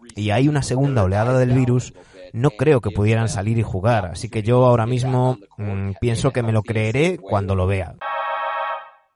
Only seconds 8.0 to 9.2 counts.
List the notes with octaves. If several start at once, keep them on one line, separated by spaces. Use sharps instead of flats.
C#5 D#5 E5 G5 G#5 A#5